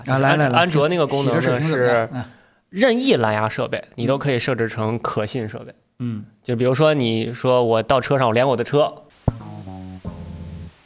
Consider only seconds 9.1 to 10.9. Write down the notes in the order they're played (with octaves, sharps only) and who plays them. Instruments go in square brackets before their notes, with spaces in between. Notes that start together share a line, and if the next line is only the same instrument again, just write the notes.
[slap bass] A2 C4
G#2 D#3 E3
F#2
G1 E2 F3 G#3